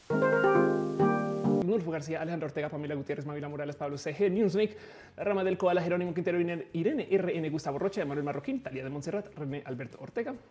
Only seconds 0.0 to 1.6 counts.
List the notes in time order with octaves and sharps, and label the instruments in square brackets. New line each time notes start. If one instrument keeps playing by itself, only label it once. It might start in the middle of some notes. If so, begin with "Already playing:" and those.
[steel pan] D#3 G#3 C4 A#4
C5
A#4
G4
D#3 G#3 C4 F4
D#3 G3 A#3 G4
D3 G3 A#3